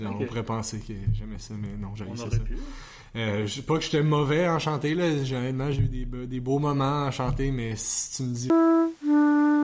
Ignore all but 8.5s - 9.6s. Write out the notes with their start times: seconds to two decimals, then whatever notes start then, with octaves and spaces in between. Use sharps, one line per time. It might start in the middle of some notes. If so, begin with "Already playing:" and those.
Already playing: E4
9.02 D4